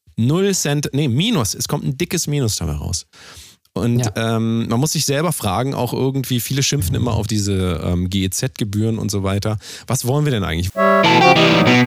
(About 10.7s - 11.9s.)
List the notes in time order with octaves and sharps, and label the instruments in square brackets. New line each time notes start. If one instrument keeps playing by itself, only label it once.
[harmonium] G3 C#5 E5
[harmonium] B2 [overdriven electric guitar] E3 A4
[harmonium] C#3 F3 F#4 [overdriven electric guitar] G4
[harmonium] C3 D#5 [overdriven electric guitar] E3 G3
[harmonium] A2 F#3 D#4
[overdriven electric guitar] B2